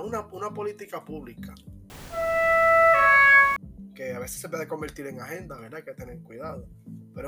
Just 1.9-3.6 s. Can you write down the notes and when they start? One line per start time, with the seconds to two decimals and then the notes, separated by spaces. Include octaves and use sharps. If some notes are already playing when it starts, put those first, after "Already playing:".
2.13 E5
2.94 C#5